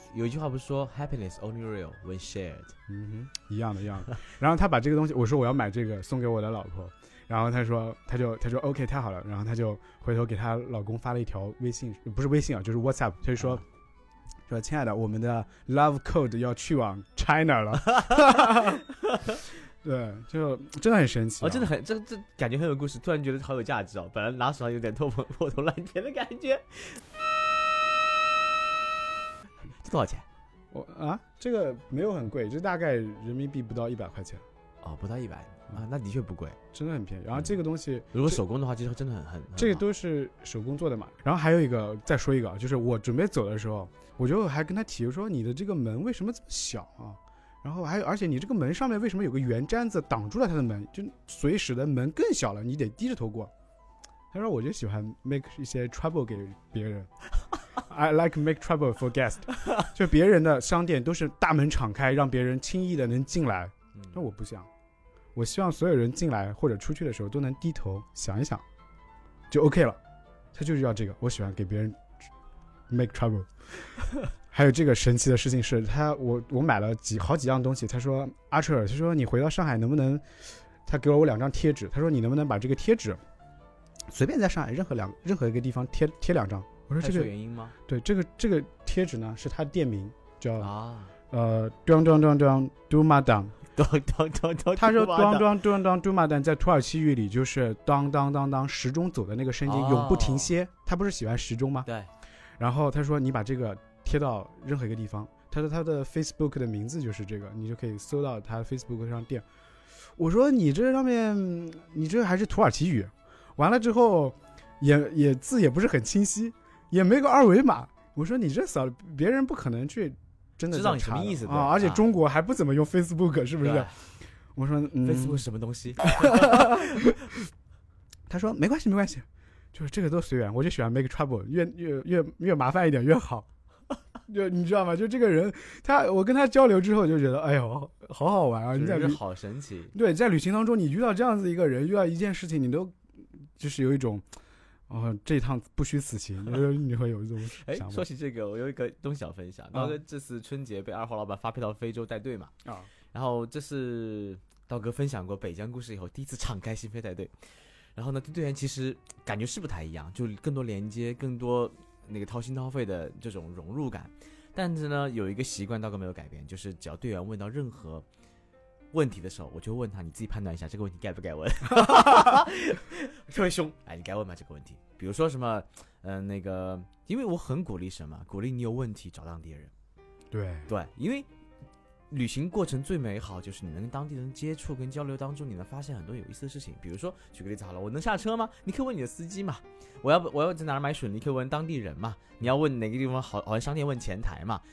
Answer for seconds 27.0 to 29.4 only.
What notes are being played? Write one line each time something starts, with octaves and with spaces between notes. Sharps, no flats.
D#5 E6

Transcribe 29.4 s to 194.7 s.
这多少钱？我啊，这个没有很贵，这大概人民币不到一百块钱，哦，不到一百啊，那的确不贵。真的很便宜。然后这个东西，如果手工的话，其实真的很很很这个都是手工做的嘛。然后还有一个，再说一个啊，就是我准备走的时候，我就还跟他提说，你的这个门为什么这么小啊？然后还有，而且你这个门上面为什么有个圆毡子挡住了他的门，就所以使得门更小了，你得低着头过。他说我就喜欢 make 一些 trouble 给 别人，I like make trouble for guest，就别人的商店都是大门敞开，让别人轻易的能进来。嗯那我不想，我希望所有人进来或者出去的时候都能低头想一想，就 OK 了。他就是要这个，我喜欢给别人 make trouble。还有这个神奇的事情是他，我我买了几好几样东西。他说阿彻尔，他说你回到上海能不能？他给了我两张贴纸，他说你能不能把这个贴纸随便在上海任何两任何一个地方贴贴两张？我说这个原因吗？对这个这个贴纸呢是他店名叫、啊，呃咚咚咚咚 d a m 咚咚咚咚，他说咚咚咚咚咚嘟马蛋在土耳其语里就是当当当当时钟走的那个声音，哦永不停歇。他不是喜欢时钟吗？对，然后他说你把这个贴到任何一个地方，他说他的 Facebook 的名字就是这个，你就可以搜到他 Facebook 上店。我说你这上面你这还是土耳其语，完了之后也也字也不是很清晰，也没个二维码。我说你这扫别人不可能去真的知道你什么意思对啊？而且啊中国还不怎么用 Facebook，是不是？我说嗯 Facebook 是什么东西？他说没关系没关系，就是这个都随缘，我就喜欢 make trouble，越越越越麻烦一点越好。就你知道吗？就这个人，他我跟他交流之后就觉得，哎呦，好好玩啊！你在旅就是好神奇。对在旅行当中，你遇到这样子一个人，遇到一件事情，你都就是有一种，哦，这一趟不虚此行，就 是你会有一种哎，说起这个，我有一个东西想分享。刀哥这次春节被二号老板发配到非洲带队嘛，啊，然后这是刀哥分享过北疆故事以后第一次敞开心扉带队。然后呢，对队员其实感觉是不太一样，就更多连接，更多那个掏心掏肺的这种融入感。但是呢，有一个习惯刀哥没有改变，就是只要队员问到任何问题的时候，我就问他，你自己判断一下这个问题该不该问。特别凶，哎，你该问吗这个问题？比如说什么，嗯、那个，因为我很鼓励什么，鼓励你有问题找当地人。对，对，因为旅行过程最美好就是你能跟当地人接触跟交流当中，你能发现很多有意思的事情。比如说，举个例子好了，我能下车吗？你可以问你的司机嘛。我要我要在哪儿买水，你可以问当地人嘛。你要问哪个地方好好像商店，问前台嘛。